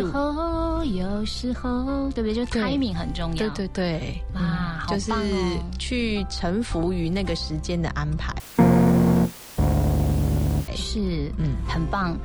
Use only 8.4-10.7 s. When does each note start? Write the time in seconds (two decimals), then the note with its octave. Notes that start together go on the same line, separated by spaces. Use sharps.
8.59 E1 C3 F3 A#3
9.58 G#1 D2